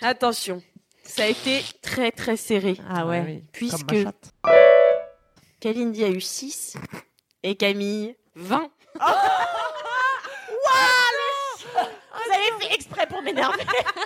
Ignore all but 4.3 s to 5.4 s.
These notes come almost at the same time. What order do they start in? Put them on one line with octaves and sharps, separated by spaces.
D6 E5 B4 D5 C#5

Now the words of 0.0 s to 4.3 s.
Attention, ça a été très très serré. Ah ouais. oui, Puisque-.